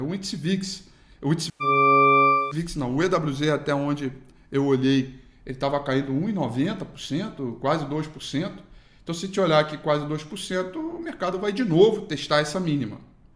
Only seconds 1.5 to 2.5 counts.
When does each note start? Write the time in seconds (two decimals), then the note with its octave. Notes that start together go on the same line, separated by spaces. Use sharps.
1.61 C#3 D6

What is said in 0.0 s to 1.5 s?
O índice VIX, o índice